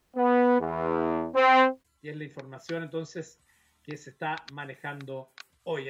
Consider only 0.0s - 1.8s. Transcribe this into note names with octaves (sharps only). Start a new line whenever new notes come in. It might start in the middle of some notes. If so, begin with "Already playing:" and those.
B3
E2
C4